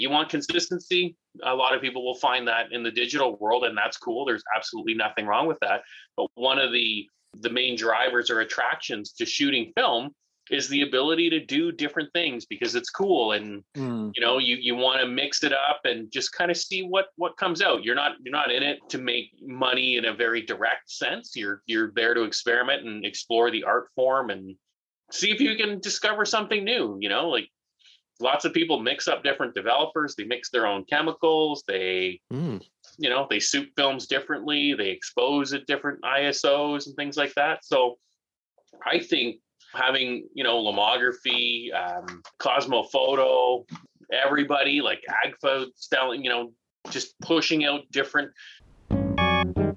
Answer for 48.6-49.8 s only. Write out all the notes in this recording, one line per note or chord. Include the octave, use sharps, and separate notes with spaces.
A1 G2 C#4
F2 F#3 D5 G#5 C#6
F#2 D#3 G3 G#3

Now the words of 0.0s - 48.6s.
You want consistency. A lot of people will find that in the digital world and that's cool. There's absolutely nothing wrong with that. But one of the the main drivers or attractions to shooting film is the ability to do different things because it's cool and mm. you know you you want to mix it up and just kind of see what what comes out. You're not you're not in it to make money in a very direct sense. You're you're there to experiment and explore the art form and see if you can discover something new you know like lots of people mix up different developers. They mix their own chemicals. They, mm. you know, they soup films differently. They expose at different ISOs and things like that. So I think having, you know, lomography, um, Kosmo Foto, everybody like Agfa selling, you know, just pushing out different